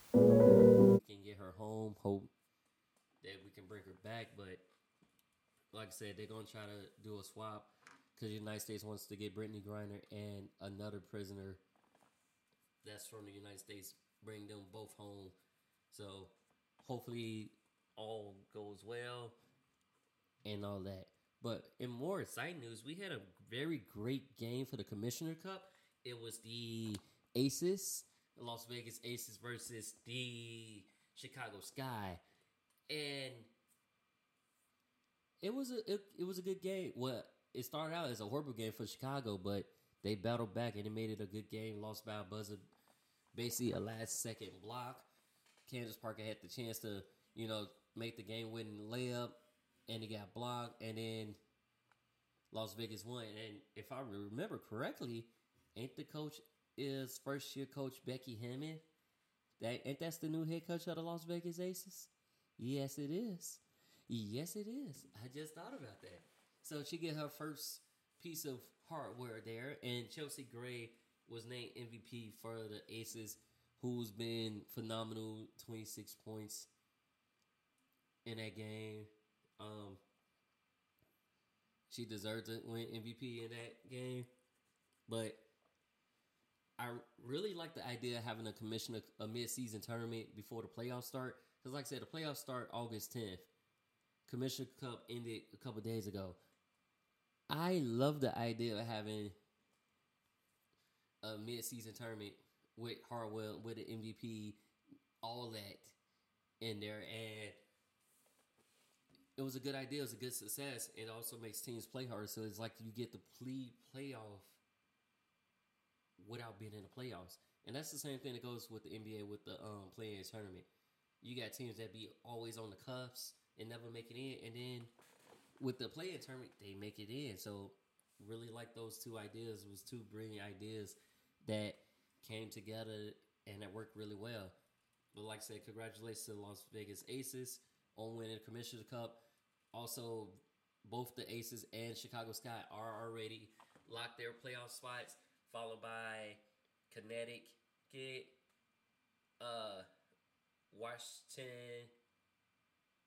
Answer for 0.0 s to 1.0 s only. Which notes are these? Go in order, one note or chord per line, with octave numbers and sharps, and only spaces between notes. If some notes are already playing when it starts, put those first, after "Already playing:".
A#2 G#3 B4
C#5
B4
A#2 G3 A#3 A#4
B4
A#2 G3 A#3